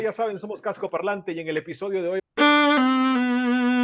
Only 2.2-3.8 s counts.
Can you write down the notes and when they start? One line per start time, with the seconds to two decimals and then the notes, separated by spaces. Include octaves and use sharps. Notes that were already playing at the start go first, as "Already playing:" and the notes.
2.38 D4
2.77 C4
3.15 B3